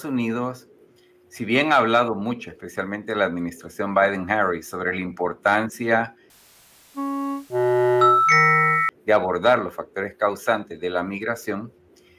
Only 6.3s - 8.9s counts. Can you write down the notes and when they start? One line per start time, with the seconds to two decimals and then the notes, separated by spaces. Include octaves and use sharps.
6.97 C#4
7.53 B2
8.01 E6
8.29 D#3 A#6 B6 C#7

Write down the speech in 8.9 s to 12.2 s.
de abordar los factores causantes de la migración,